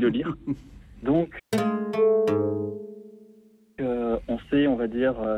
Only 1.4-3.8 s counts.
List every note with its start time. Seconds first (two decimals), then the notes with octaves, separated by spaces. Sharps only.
1.53 A3
1.58 G#3 F4
1.93 A3
2.27 G#2